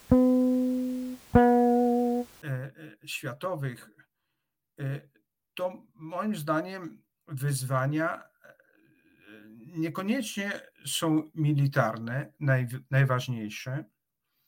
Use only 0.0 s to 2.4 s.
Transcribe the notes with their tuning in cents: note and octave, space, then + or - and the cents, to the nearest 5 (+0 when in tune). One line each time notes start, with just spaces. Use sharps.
B3 +45
B3 -35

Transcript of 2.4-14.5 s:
światowych, to moim zdaniem wyzwania niekoniecznie są militarne, naj, najważniejsze,